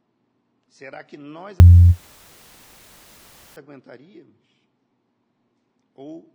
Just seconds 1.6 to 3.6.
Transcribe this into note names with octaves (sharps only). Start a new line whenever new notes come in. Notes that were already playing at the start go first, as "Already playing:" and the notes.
Already playing: F2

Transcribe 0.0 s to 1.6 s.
Será que nós